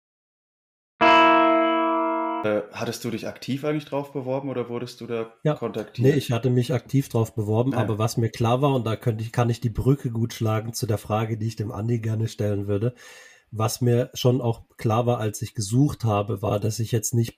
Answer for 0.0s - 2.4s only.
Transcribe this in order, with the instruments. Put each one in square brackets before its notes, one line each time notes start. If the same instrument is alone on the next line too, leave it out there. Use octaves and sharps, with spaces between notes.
[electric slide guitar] A#3 E4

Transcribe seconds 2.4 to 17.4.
Äh, hattest du dich aktiv eigentlich drauf beworben oder wurdest du da ja, kontaktiert? Nee, ich hatte mich aktiv drauf beworben, ja. aber was mir klar war, und da könnte ich, kann ich die Brücke gut schlagen zu der Frage, die ich dem Andi gerne stellen würde. Was mir schon auch klar war, als ich gesucht habe, war, dass ich jetzt nicht